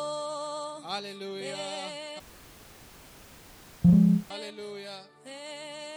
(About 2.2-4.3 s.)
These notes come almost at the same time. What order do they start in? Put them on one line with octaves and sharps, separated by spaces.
F3 F#3 G#3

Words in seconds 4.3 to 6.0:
aleluya.